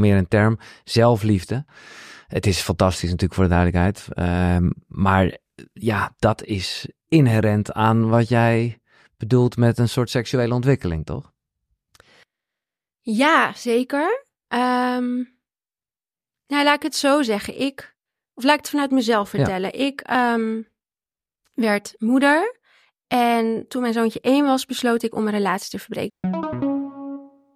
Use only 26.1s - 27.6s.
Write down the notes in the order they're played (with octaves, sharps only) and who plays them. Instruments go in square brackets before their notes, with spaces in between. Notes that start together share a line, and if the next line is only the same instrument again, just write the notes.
[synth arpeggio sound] F#3
E4
D#4
B2
C#4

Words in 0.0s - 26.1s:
meer een term. Zelfliefde. Het is fantastisch natuurlijk voor de duidelijkheid. Ehm, maar ja, dat is inherent aan wat jij bedoelt met een soort seksuele ontwikkeling, toch? Ja, zeker. Ehm, nou, laat ik het zo zeggen. Ik, of laat ik het vanuit mezelf Ja. vertellen. Ik ehm, werd moeder. En toen mijn zoontje één was, besloot ik om een relatie te verbreken.